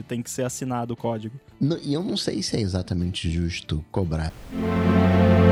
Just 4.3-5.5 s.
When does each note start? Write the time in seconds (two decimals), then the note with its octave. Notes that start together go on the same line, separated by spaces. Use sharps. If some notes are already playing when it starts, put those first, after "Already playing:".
4.47 F#2 F3 A3 C4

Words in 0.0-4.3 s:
tem que ser assinado o código. E eu não sei se é exatamente justo cobrar